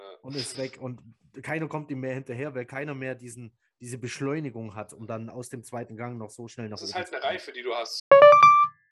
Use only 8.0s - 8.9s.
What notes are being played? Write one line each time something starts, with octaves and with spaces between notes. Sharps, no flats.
C#5
D5
D6
D6